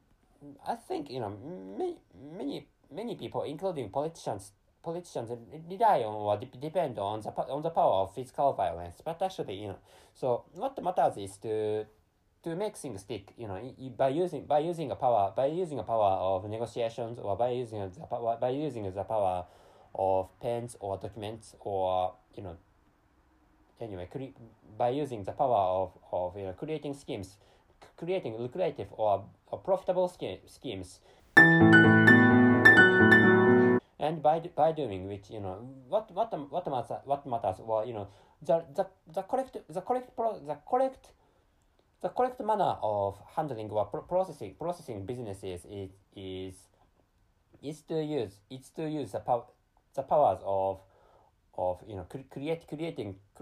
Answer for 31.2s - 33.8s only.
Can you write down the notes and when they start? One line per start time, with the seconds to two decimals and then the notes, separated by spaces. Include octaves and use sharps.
31.37 E3 A6
31.60 A2
31.73 F#6
31.84 A2
32.07 B2 A6
32.30 B2
32.54 B2
32.65 A6
32.76 F#3 F#6
33.00 A2
33.12 A6
33.23 F#3
33.46 B2